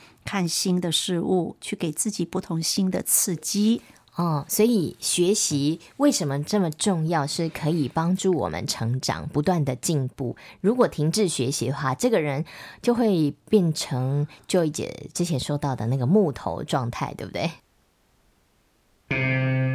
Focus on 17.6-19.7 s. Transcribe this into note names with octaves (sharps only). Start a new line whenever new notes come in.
C3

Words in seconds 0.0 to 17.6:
看新的事物，去给自己不同新的刺激。哦，所以学习为什么这么重要？是可以帮助我们成长，不断的进步。如果停滞学习的话，这个人 就会变成 Joy 姐之前说到的那个木头状态，对不对？